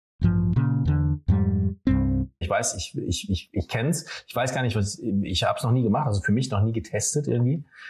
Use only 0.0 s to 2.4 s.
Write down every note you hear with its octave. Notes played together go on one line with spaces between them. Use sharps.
A1 G2 F3
A#2 C#3
E2 D3
F2 G#2 G3
C2 G2 C4